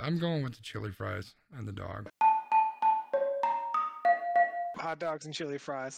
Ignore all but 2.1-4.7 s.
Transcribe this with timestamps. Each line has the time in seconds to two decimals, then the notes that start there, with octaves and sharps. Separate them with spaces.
2.21 A5
2.52 A5
2.82 A5
3.14 C#5
3.43 A#5
3.74 D#6
4.05 F5
4.36 F5